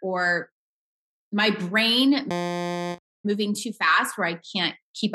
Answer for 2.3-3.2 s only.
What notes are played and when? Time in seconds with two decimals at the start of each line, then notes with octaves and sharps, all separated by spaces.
2.31 F3